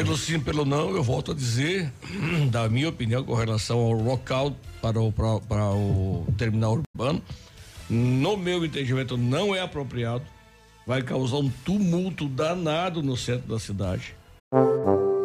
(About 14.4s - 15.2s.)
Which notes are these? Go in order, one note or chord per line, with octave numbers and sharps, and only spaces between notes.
C3 A4
G2 G4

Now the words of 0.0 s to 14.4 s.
Pelo sim, pelo não, eu volto a dizer, da minha opinião com relação ao local para o, para, para o terminal urbano, no meu entendimento não é apropriado, vai causar um tumulto danado no centro da cidade,